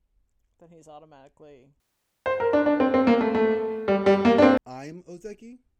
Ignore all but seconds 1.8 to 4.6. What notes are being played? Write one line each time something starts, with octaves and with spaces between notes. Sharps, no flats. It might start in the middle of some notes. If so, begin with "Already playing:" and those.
C5
A#4
D4
D4
C4
C4
A#3
A3
A3
G3
G3
A#3
D4
C4